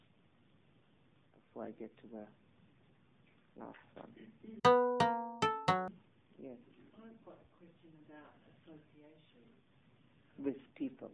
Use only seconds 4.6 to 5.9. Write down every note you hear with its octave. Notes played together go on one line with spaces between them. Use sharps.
B3
A#3
A4
F#3